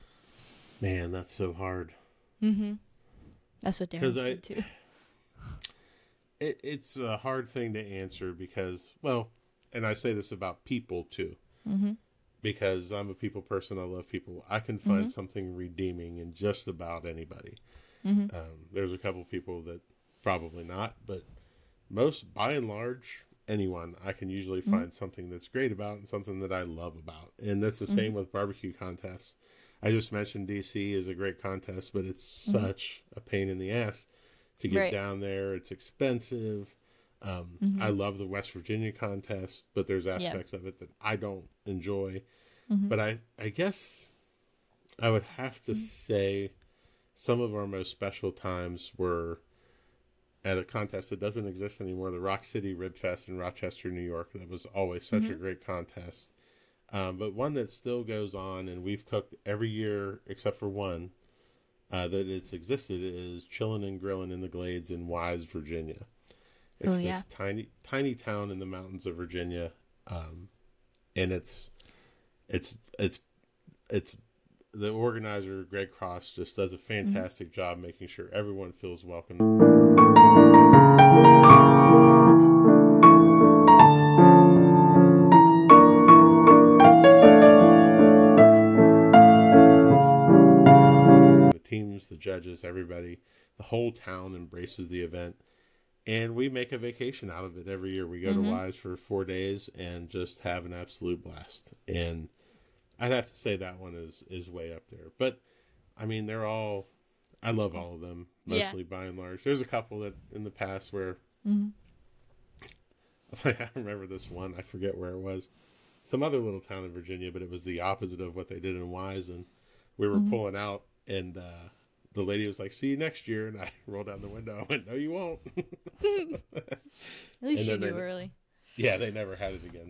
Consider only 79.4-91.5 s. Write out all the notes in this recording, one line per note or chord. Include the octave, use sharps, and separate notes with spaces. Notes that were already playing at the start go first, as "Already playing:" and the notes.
Already playing: A2
E3 A#3 D4
A2 C#6
A#5
E3 A#3 D4
A#5
C#3 A#5
G5
E3 A#3
A#5
D6
C#3 C#6
E3 A#3
E3
A3 D4
E3 C#6
A3 D4
A#5
D3 A5
F3 C#4
D3
F3 C#4
E3 A#5
A#3 D4 C#6
E3 C#6
A#3 D4 C#6
G5
E3 F5
C#5
A3 D4 D5
D5
E3
A3 D4
A2 E5
E3 A3 C#4
A2 F5
E3 A3 C#4
C#3
E3 G3 C#4
C#3 F5
E3 G3 C#4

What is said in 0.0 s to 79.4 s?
Man, that's so hard. Mm Mhm. That's what Darren 'Cause I- said too. It, it's a hard thing to answer because, well, and I say this about people too. Mm-hmm. Because I'm a people person, I love people. I can find something redeeming in just about anybody. Mm-hmm. Um, there's a couple people that probably not, but most, by and large, anyone I can usually Mm-hmm. find something that's great about and something that I love about. And that's the Mm-hmm. same with barbecue contests. I just mentioned DC is a great contest, but it's such a pain in the ass to get Mm-hmm. Right. down there. It's expensive. Um, I love the West Virginia contest, but there's aspects of it that I don't enjoy. But I, I guess I would have to say some of our most special times were at a contest that doesn't exist anymore, the Rock City Rib Fest in Rochester, New York. That was always such a great contest. Um, but one that still goes on, and we've cooked every year except for one uh, that it's existed is Chillin' and Grillin' in the Glades in Wise, Virginia. It's Oh, this tiny tiny town in the mountains of Virginia, um, and it's it's it's it's the organizer Greg Cross just does a fantastic job making sure everyone feels welcome.